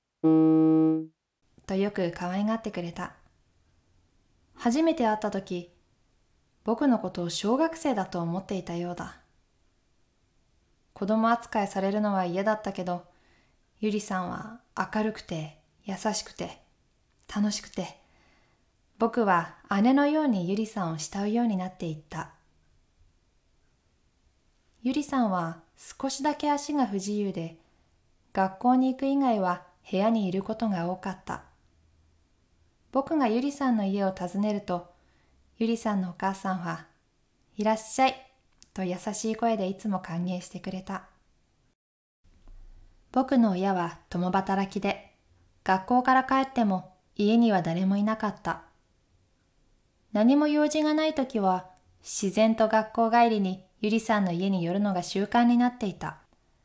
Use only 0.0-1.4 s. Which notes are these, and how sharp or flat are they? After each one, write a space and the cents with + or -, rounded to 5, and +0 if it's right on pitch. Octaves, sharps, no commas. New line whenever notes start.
D#3 +35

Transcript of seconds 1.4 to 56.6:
とよく可愛がってくれた。初めて会った時、僕のことを小学生だと思っていたようだ。子供扱いされるのは嫌だったけど、ゆりさんは明るくて優しくて楽しくて、僕は姉のようにゆりさんを慕うようになっていった。ゆりさんは少しだけ足が不自由で、学校に行く以外は部屋にいることが多かった。僕がゆりさんの家を訪ねると、ゆりさんのお母さんは、いらっしゃいと優しい声でいつも歓迎してくれた。僕の親は共働きで、学校から帰っても家には誰もいなかった。何も用事がない時は自然と学校帰りにゆりさんの家に寄るのが習慣になっていた。